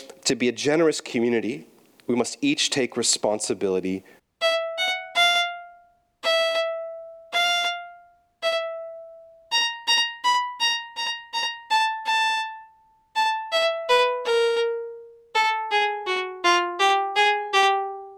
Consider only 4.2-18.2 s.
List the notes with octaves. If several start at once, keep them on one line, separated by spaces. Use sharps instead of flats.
E5
F#5
F5
E5
F5
E5
A#5
A#5
B5
A#5
A#5
A#5
A5
A5
A5
E5
B4
A#4
A4
G#4
F#4
F4
G4
G#4
G4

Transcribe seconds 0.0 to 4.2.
to be a generous community, we must each take responsibility